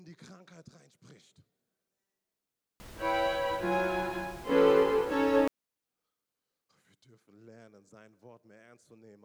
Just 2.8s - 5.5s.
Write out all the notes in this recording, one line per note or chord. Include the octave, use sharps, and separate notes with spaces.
E4 B4 C#5 G5 B5
F#3 E4 F4 G#5
F3 C#4 G4 A4 B4 C6
C#4 D#4 A4 C#5